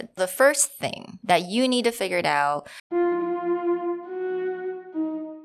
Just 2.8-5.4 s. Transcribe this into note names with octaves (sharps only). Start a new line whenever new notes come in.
F4
F4
F#4
D#4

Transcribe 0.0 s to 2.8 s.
the first thing that you need to figure it out.